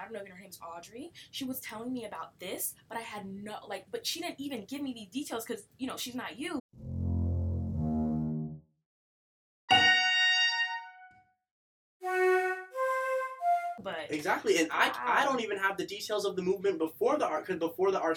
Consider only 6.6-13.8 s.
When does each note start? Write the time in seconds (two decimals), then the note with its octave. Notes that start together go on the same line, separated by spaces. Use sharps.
6.75 F1
7.75 D#2
9.71 F#5 A#5 F7
12.02 F#4
12.73 C5
13.41 F5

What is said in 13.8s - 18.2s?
But Exactly, and I, I Wow. don't even have the details of the movement before the art because before the Art